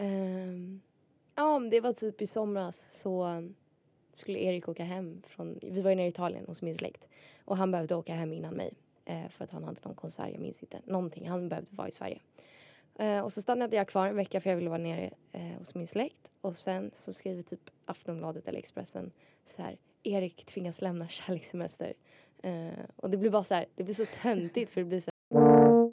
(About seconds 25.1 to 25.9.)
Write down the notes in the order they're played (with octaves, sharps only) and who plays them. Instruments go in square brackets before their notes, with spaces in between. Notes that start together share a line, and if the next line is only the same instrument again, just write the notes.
[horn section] D3 [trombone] A#3